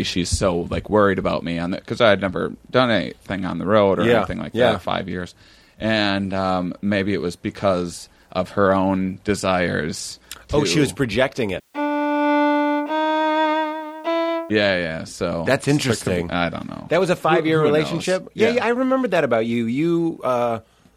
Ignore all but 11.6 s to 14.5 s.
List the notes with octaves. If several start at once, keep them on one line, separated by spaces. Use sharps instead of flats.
D4
D#4
E4